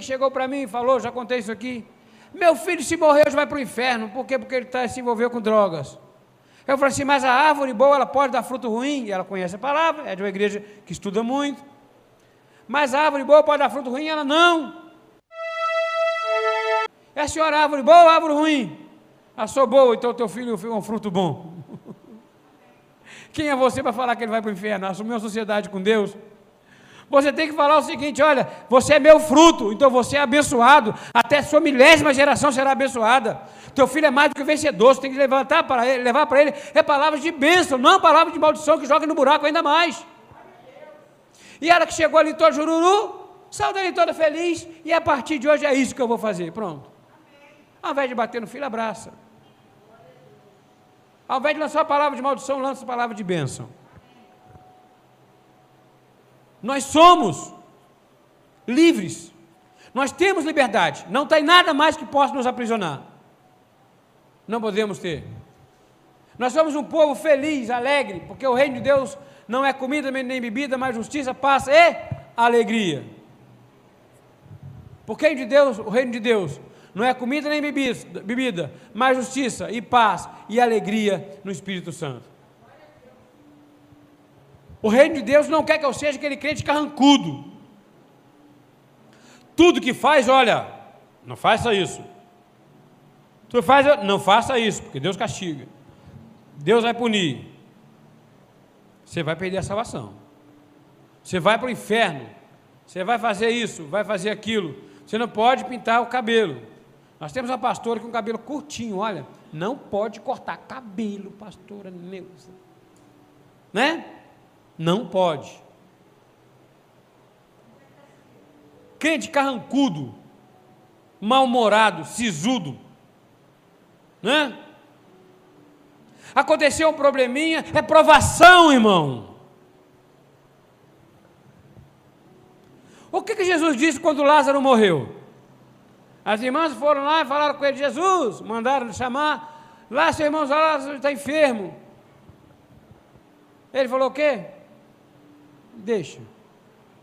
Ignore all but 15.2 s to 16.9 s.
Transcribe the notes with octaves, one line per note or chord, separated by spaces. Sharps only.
E5
E5
A4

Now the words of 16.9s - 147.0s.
É a senhora árvore boa ou árvore ruim? Ah, sou boa, então teu filho é um fruto bom. Quem é você para falar que ele vai para o inferno? Assumir uma sociedade com Deus? Você tem que falar o seguinte: olha, você é meu fruto, então você é abençoado, até sua milésima geração será abençoada. Teu filho é mais do que vencedor, você tem que levantar para ele, levar para ele é palavras de bênção, não palavras de maldição que joga no buraco ainda mais. E ela que chegou ali toda jururu, saiu dali toda feliz, e a partir de hoje é isso que eu vou fazer. Pronto. Ao invés de bater no filho, abraça. Ao invés de lançar a palavra de maldição, lança a palavra de bênção. Nós somos livres. Nós temos liberdade. Não tem nada mais que possa nos aprisionar. Não podemos ter. Nós somos um povo feliz, alegre, porque o reino de Deus não é comida nem bebida, mas justiça, paz e alegria. Porque de Deus, o reino de Deus não é comida nem bebida, mas justiça e paz e alegria no Espírito Santo. O reino de Deus não quer que eu seja aquele crente carrancudo. Tudo que faz, olha, não faça isso. Tu faz, não faça isso, porque Deus castiga. Deus vai punir. Você vai perder a salvação. Você vai para o inferno. Você vai fazer isso, vai fazer aquilo. Você não pode pintar o cabelo. Nós temos uma pastora com cabelo curtinho, olha, não pode cortar cabelo, pastora Neuza. Né? Não pode. Crente carrancudo, mal-humorado, sisudo, né? Aconteceu um probleminha, é provação, irmão. O que, que Jesus disse quando Lázaro morreu? As irmãs foram lá e falaram com ele: Jesus, mandaram chamar. Lá, seu irmão Lázaro está enfermo. Ele falou: O quê? Deixa.